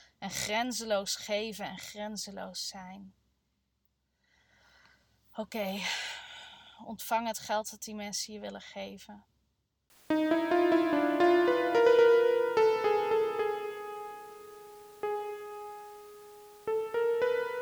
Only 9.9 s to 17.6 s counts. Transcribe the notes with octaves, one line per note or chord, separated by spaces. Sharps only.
D#4
E4
F4
E4
D4
F4
B4
A#4
B4
A#4
A4
G#4
A4
G#4
G#4
A4
A#4
B4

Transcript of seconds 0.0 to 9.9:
en grenzeloos geven en grenzeloos zijn. Oké, ontvang het geld dat die mensen je willen geven.